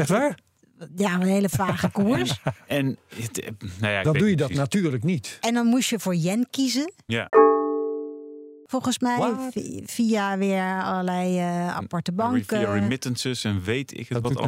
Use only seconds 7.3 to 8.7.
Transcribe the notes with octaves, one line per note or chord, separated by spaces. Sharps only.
D4 G4 A4 E5